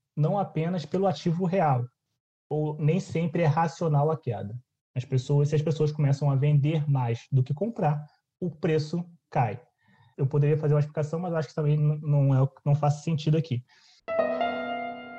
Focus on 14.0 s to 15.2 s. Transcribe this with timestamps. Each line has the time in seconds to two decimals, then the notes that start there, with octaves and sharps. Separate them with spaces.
14.08 E5
14.19 B3 D#5
14.41 F5